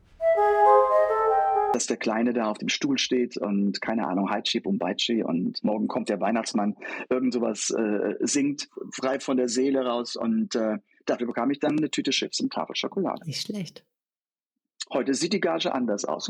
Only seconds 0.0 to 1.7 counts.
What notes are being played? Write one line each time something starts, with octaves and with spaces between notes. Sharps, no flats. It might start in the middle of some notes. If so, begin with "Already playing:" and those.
E5
G#4
C5
D#5
A4
G5
G#4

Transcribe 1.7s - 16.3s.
dass der Kleine da auf dem Stuhl steht und keine Ahnung, Haichi Bumbaichi und morgen kommt der Weihnachtsmann, irgend sowas äh, singt, frei von der Seele raus. Und äh, dafür bekam ich dann eine Tüte Chips und Tafel Schokolade. Nicht schlecht. Heute sieht die Gage anders aus,